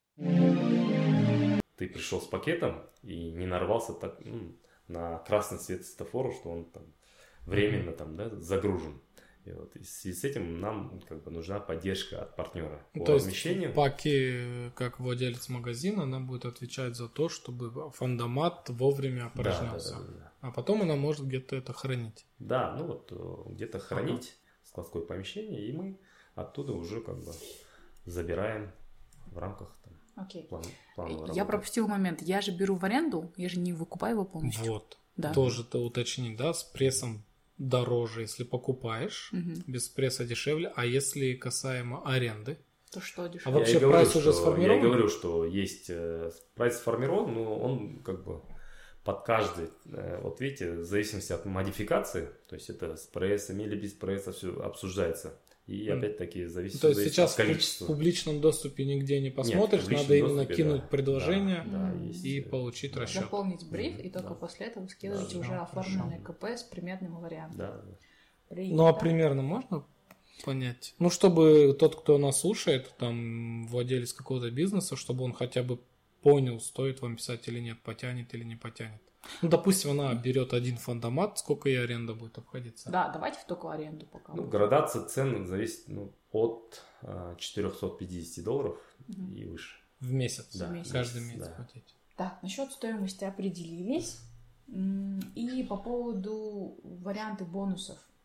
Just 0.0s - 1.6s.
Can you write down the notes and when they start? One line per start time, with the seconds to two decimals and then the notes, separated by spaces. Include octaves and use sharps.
0.17 D3 F3 C4
0.48 F3 A#3 D4 D#6
0.77 D#3 G#3 C4 C6
1.09 A#2 G#3 D4 G#5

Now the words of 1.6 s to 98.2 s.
ты пришел с пакетом и не нарвался так ну, на красный цвет светофора, что он там временно там, да, загружен. И вот и в связи с этим нам как бы нужна поддержка от партнера по то размещению. Есть Паки, как владелец магазина, она будет отвечать за то, чтобы фандомат вовремя опорожнялся. Да, да, да, да. А потом она может где-то это хранить. Да, ну вот э, где-то хранить ага. складское помещение, и мы оттуда уже как бы забираем в рамках там, Окей. план, плана Я пропустил момент. Я же беру в аренду, я же не выкупаю его полностью. Вот. Да. Тоже то уточнить, да, с прессом дороже, если покупаешь, угу. без пресса дешевле, а если касаемо аренды? То что дешевле? А вообще я прайс говорю, уже сформирован? Я говорю, что есть э, прайс сформирован, но он как бы под каждый, э, вот видите, в зависимости от модификации, то есть это с прессами или без пресса все обсуждается. И опять-таки зависит, То есть сейчас от количества. в публичном доступе нигде не посмотришь, Нет, надо именно доступе, кинуть да, предложение да, да, и получить да. расчет. Заполнить бриф, и только да. после этого скидываете да, уже да, оформленный КП с примерным вариантом. Да, да. Ну а примерно можно понять? Ну, чтобы тот, кто нас слушает, там владелец какого-то бизнеса, чтобы он хотя бы понял, стоит вам писать или нет, потянет или не потянет. Ну, допустим, она берет один фандомат, сколько ей аренда будет обходиться? Да, давайте в только аренду пока. Ну, градация цен зависит ну, от э, 450 долларов угу. и выше. В месяц? Да. В месяц. Каждый месяц да. платить. Так, насчет стоимости определились. И по поводу варианты бонусов.